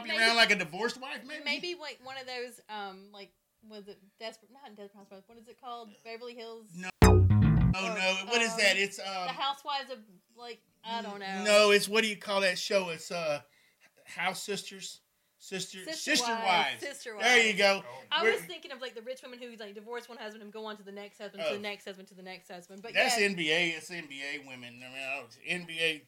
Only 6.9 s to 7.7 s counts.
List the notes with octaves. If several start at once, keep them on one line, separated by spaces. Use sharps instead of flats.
B1 F#2 D#6
G#2
A1 D#3 A3
F1 A#1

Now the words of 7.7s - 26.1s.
or, no. What is um, that? It's um. the Housewives of like I don't know No, it's what do you call that show? It's uh, House Sisters, Sister Sister Sister, Wives, Wives. Sister There you Wives. go. I We're- was thinking of like the rich women who like divorce one husband and go on to the next husband to Oh. the next husband to the next husband but That's yeah NBA. It's NBA women. I mean, oh, I was- NBA.